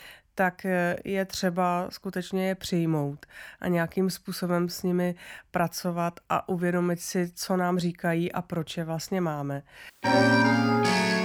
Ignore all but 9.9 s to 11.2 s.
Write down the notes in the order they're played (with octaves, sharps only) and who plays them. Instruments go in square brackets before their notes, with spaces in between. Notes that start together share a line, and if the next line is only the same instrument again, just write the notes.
[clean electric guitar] A#2 [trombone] G3 [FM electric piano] C4 C#4 A#5 [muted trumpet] G5
[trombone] G#4 [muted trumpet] F5
[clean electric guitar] F#3 A3 [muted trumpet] C#5